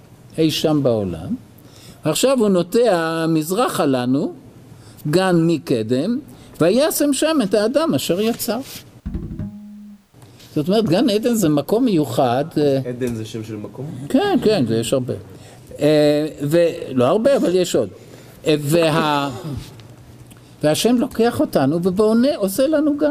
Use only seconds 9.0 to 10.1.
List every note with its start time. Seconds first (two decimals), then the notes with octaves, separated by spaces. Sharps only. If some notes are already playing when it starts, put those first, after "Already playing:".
9.06 A#3
9.14 F4
9.22 B3
9.31 E4
9.39 G#3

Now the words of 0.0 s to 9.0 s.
אי שם בעולם. עכשיו הוא נוטע מזרחה לנו, גן מקדם, וישם שם את האדם אשר יצר.